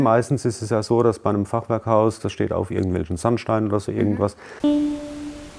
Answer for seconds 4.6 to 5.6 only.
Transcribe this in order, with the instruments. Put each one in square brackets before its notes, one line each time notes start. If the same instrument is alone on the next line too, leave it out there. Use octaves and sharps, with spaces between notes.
[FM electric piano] D4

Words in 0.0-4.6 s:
Mhm. Meistens ist es ja so, dass bei einem Fachwerkhaus, das steht auf irgendwelchen Sandsteinen oder so mhm. irgendwas. Mhm.